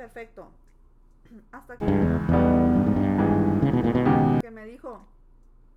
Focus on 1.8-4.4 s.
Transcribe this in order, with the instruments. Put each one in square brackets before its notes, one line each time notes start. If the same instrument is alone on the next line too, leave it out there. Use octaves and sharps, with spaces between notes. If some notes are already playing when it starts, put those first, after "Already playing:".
Already playing: [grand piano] C#2 C#3 E3 G#3
[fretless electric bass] G2
E2
[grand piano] B1 B2 G3 B3 [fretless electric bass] E2
[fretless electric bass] G2
G#2
G2
[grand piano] G#1 G#2 E3 G#3
[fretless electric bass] C#3
B2
A#2
B2
[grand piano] D#2 C#3 G#3 B3 G4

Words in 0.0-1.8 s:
perfecto. Hasta